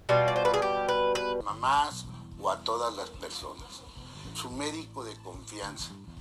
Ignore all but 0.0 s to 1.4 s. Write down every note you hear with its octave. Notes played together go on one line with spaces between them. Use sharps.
B2 G3 F4
D5
C5
B4
G#4
G4
B4
B4